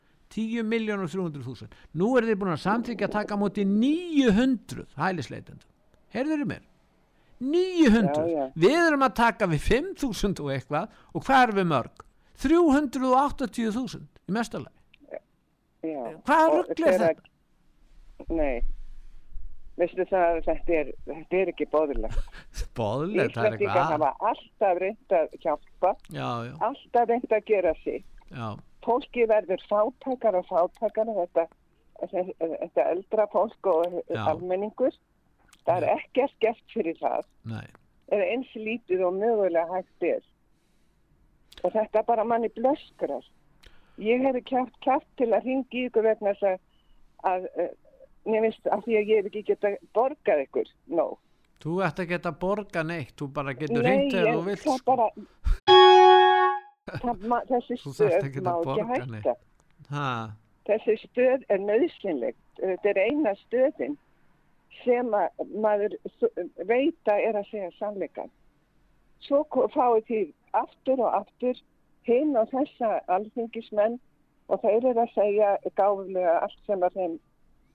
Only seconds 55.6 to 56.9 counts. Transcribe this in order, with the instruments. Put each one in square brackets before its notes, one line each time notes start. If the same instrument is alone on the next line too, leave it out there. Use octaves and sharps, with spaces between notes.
[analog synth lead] F#4 [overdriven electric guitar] G#5